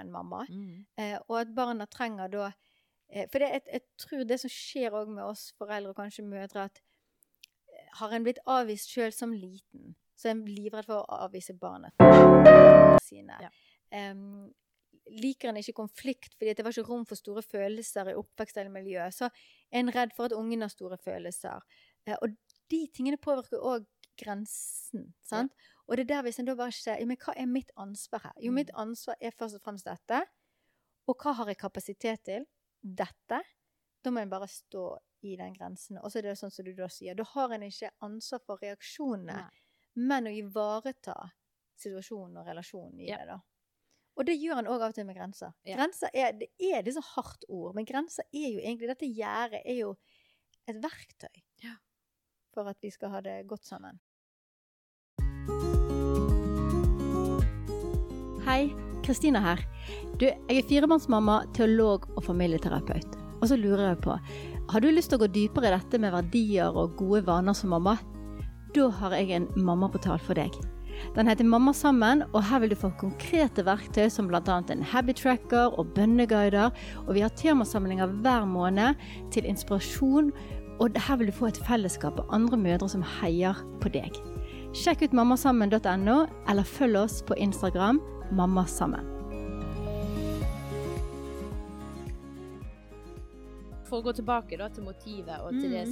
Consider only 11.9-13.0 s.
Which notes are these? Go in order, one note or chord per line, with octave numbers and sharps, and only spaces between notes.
D2 D3 F#3 A3 C4 E5
D#5
D5
D#5